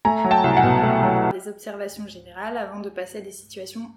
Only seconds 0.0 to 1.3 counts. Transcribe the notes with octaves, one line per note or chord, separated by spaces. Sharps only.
A3 G#5 A#5
F#3
G5 A5
C2
F#5 G#5
B2
A3
F#3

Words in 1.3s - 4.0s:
des observations générales avant de passer à des situations